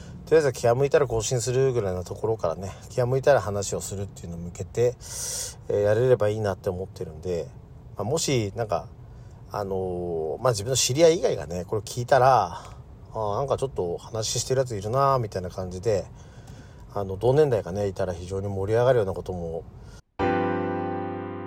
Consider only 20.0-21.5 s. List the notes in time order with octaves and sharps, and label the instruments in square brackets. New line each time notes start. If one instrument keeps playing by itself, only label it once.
[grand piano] G2 F3 C4 G4 B4